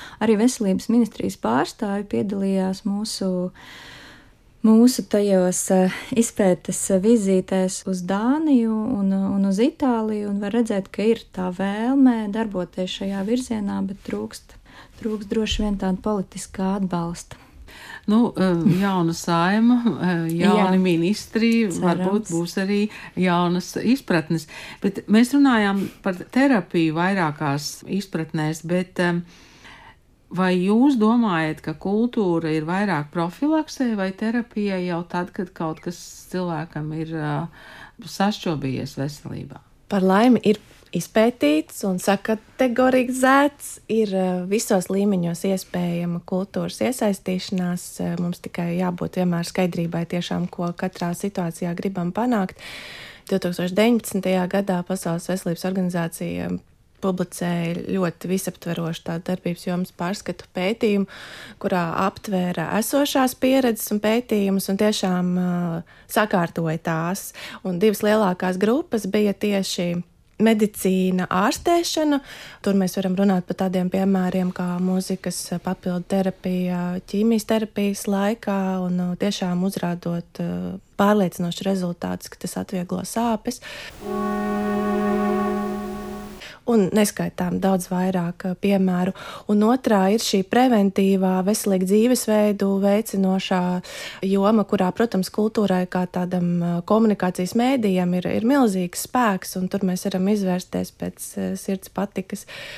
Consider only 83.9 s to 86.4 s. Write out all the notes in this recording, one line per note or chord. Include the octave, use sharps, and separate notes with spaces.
G#3 F#4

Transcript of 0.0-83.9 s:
arī veselības ministrijas pārstāvi piedalījās mūsu. Mūsu tajos eh, izpētes vizītēs uz Dāniju un, un uz Itāliju, un var redzēt, ka ir tā vēlme darboties šajā virzienā, bet trūkst, trūkst droši vien tāda politiskā atbalsta. Nu, eh, jauna saima, eh, jauni Jā, ministri, cerams. varbūt būs arī jaunas izpratnes. Bet mēs runājām par terapiju vairākās izpratnēs, bet eh, vai jūs domājat, ka kultūra ir vairāk profilaksē vai terapija jau tad, kad kaut kas cilvēkam ir sašķobījies veselībā? Par laimi ir izpētīts un sakategorizēts. Ir eh, visos līmeņos iespējama kultūras iesaistīšanās. Eh, mums tikai jābūt vienmēr skaidrībai, tiešām, ko katrā situācijā gribam panākt. 2019. gadā Pasaules veselības organizācija publicēja ļoti visaptverošu tādu darbības jomas pārskatu pētījumu, kurā aptvēra esošās pieredzes un pētījumus un tiešām uh, sakārtoja tās. Un divas lielākās grupas bija tieši medicīna, ārstēšana. Tur mēs varam runāt par tādiem piemēriem kā mūzikas papildu terapija, ķīmijas terapijas laikā un uh, tiešām uzrādot uh, pārliecinošs rezultāts, ka tas atvieglo sāpes